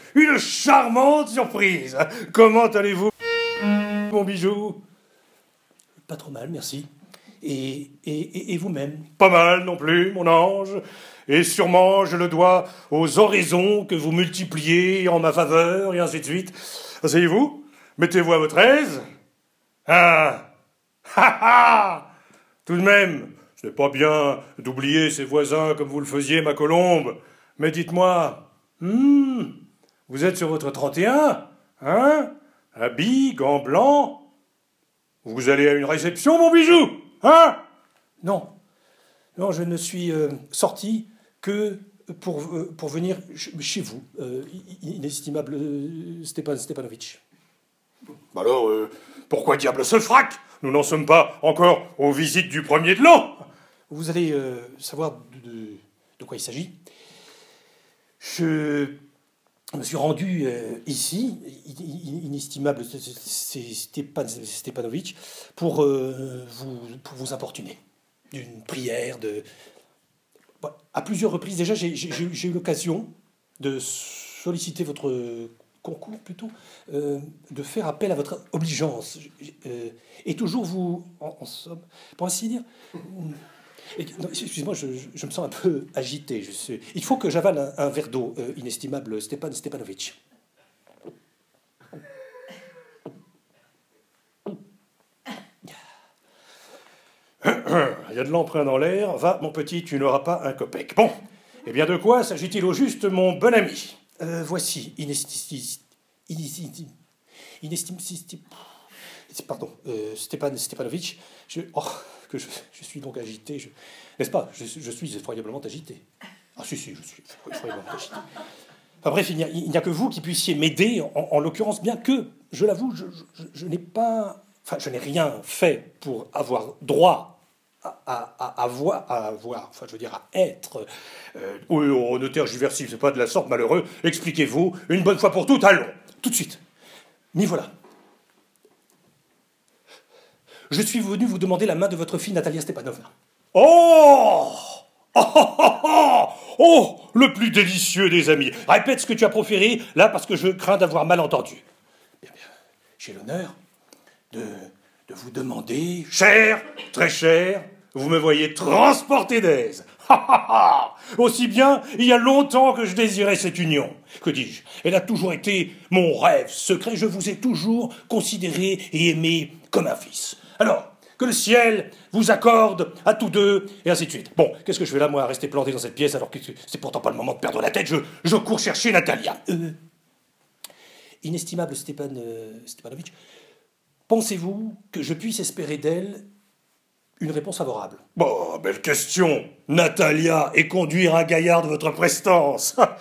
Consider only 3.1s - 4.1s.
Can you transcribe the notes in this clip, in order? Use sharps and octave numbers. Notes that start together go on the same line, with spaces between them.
A#4
G#3